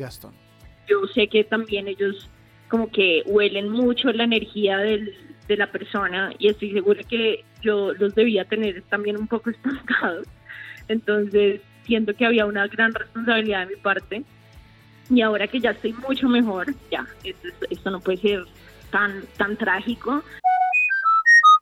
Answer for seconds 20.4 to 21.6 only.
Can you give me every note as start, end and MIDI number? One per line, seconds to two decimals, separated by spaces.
20.45 20.59 78
20.59 20.69 78
20.73 20.87 99
20.90 21.03 91
21.04 21.19 88
21.26 21.39 94
21.43 21.54 87